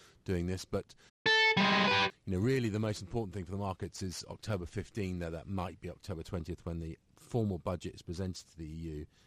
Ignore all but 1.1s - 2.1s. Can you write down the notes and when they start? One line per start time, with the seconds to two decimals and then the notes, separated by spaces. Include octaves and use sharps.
1.26 A4
1.57 G3 G#3
1.87 G4 B4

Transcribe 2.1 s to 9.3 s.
you know, really, the most important thing for the markets is October 15. That that might be October 20th when the formal budget is presented to the EU.